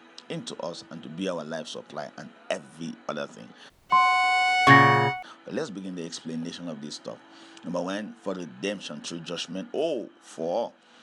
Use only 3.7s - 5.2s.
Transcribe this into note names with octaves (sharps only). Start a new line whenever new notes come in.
F#5 C6
A#2 C#3 C#6 A#6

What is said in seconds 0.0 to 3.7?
into us and to be our life supply and every other thing.